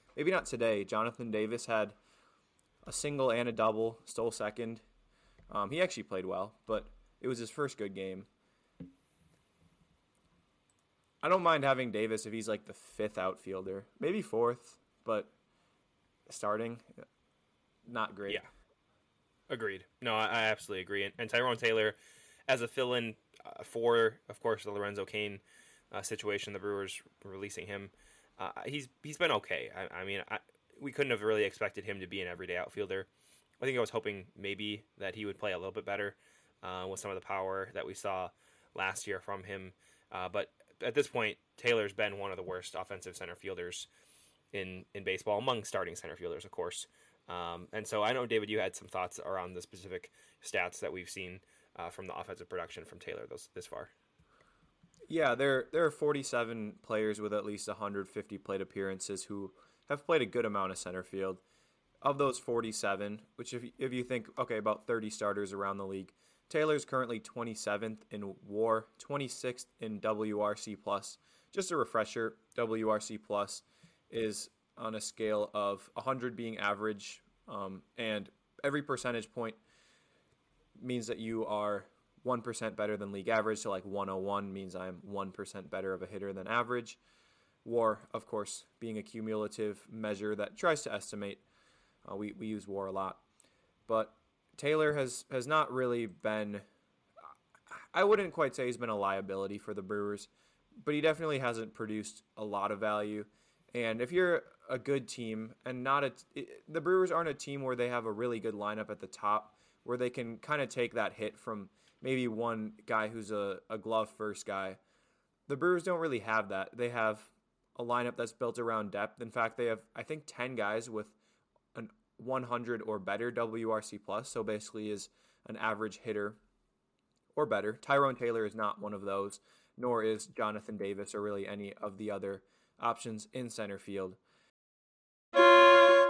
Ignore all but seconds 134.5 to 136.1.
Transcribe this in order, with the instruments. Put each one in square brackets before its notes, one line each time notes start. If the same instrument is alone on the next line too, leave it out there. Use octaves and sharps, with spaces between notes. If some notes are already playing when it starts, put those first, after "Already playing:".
[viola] F4 [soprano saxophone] C#5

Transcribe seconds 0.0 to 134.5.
maybe not today. Jonathan Davis had a single and a double, stole second. Um, he actually played well, but it was his first good game. I don't mind having Davis if he's like the fifth outfielder, maybe fourth, but starting, not great. Yeah. Agreed. No, I, I absolutely agree. And, and, Tyrone Taylor, as a fill-in uh, for, of course, the Lorenzo Cain uh, situation, the Brewers releasing him, uh, he's he's been okay. I, I mean, I, we couldn't have really expected him to be an everyday outfielder. I think I was hoping maybe that he would play a little bit better uh, with some of the power that we saw last year from him. Uh, but at this point, Taylor's been one of the worst offensive center fielders in in baseball among starting center fielders, of course. Um, and so I know, David, you had some thoughts around the specific stats that we've seen uh, from the offensive production from Taylor this, this far. Yeah, there there are 47 players with at least 150 plate appearances who have played a good amount of center field. Of those 47, which if if you think okay, about 30 starters around the league, Taylor's currently 27th in WAR, 26th in WRC plus. Just a refresher, WRC plus is on a scale of 100 being average, um, and every percentage point means that you are 1% better than league average. So, like 101 means I'm 1% better of a hitter than average. WAR, of course, being a cumulative measure that tries to estimate. Uh, we, we use WAR a lot. But Taylor has, has not really been, I wouldn't quite say he's been a liability for the Brewers, but he definitely hasn't produced a lot of value. And if you're a good team and not a, it, the Brewers aren't a team where they have a really good lineup at the top where they can kind of take that hit from maybe one guy who's a, a glove first guy. The Brewers don't really have that. They have a lineup that's built around depth. In fact, they have I think 10 guys with 100 or better WRC plus, so basically is an average hitter or better. Tyrone Taylor is not one of those, nor is Jonathan Davis or really any of the other options in center field.